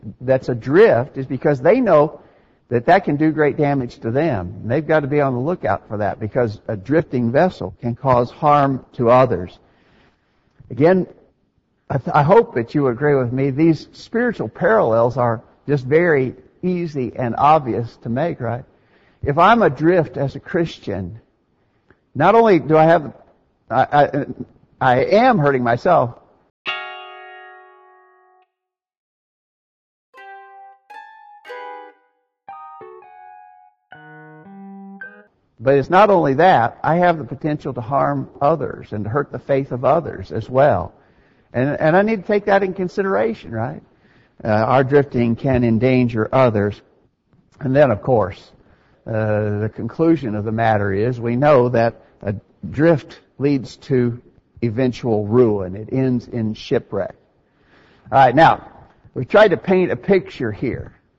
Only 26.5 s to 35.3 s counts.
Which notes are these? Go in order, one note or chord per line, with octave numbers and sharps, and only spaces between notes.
F#4 G#4 D#5 F5 F#5 G#5
G4 C5
G#5 A5
D#4 G4 G#4 B4
G5 A#5 D#6
F#4 A4
F#5 G#5
D#3 F#5
G3
G#3 B4 G6